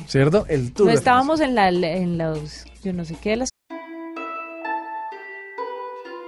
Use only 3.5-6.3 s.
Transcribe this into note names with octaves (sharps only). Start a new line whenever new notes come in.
E4
E5
A5
G4
B4
F4